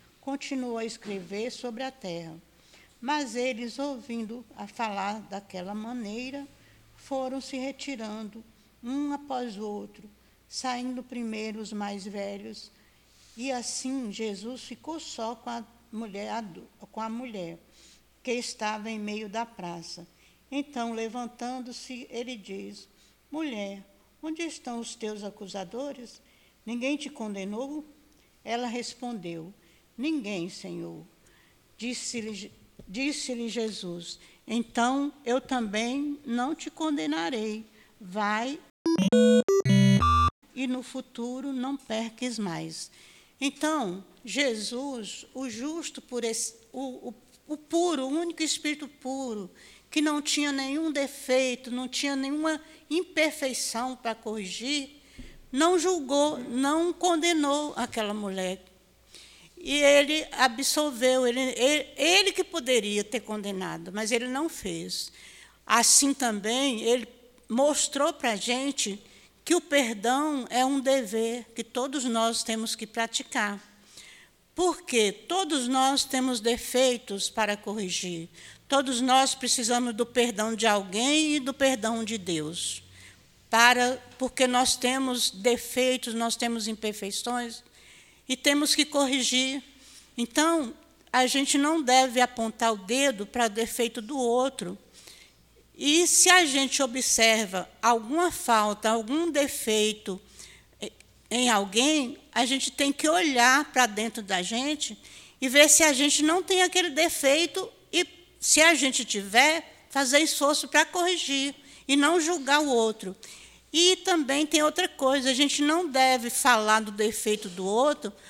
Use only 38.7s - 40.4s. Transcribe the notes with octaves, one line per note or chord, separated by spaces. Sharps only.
E4
F#3 G3
A3 B4
G4
C3 G3
E2 D6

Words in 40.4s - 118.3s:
e no futuro não perques mais. Então, Jesus, o justo por esse, o, o, o puro, o único espírito puro, que não tinha nenhum defeito, não tinha nenhuma imperfeição para corrigir, não julgou, não condenou aquela mulher. E ele absolveu, ele, ele, ele que poderia ter condenado, mas ele não fez. Assim também, ele mostrou para a gente que o perdão é um dever que todos nós temos que praticar. Porque todos nós temos defeitos para corrigir, Todos nós precisamos do perdão de alguém e do perdão de Deus. Para, porque nós temos defeitos, nós temos imperfeições e temos que corrigir. Então, a gente não deve apontar o dedo para o defeito do outro. E se a gente observa alguma falta, algum defeito em alguém, a gente tem que olhar para dentro da gente e ver se a gente não tem aquele defeito se a gente tiver, fazer esforço para corrigir e não julgar o outro. E também tem outra coisa: a gente não deve falar do defeito do outro